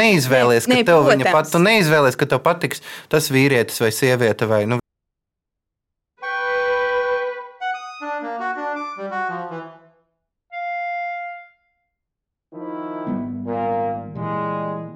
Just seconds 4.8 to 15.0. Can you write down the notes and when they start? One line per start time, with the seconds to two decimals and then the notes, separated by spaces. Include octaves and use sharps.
6.22 B4 G5 C#6
7.61 F#5
7.74 D#6
8.01 D4
8.22 A#3
8.40 F#4
8.57 D4
8.76 D6
8.97 G3
9.11 F#4
9.29 F3
9.50 E3
10.53 F5
12.53 D#3 F3 E4
13.07 G#1 G3 B3
13.46 A#2 A#3
14.15 A#2 E3 G3 G#3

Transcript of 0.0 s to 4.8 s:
neizvēlies, ne, ka ne, tev protams. viņa pat, tu neizvēlies, ka tev patiks tas vīrietis vai sieviete vai nu